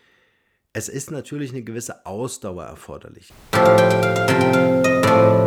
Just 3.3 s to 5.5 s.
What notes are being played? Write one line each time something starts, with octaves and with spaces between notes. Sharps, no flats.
A2 F3 G4
F5
G5
G5
F5
F5
C3 F3 G5
G5
F5
D#5
A2 F3 D5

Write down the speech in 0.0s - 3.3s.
Es ist natürlich eine gewisse Ausdauer erforderlich.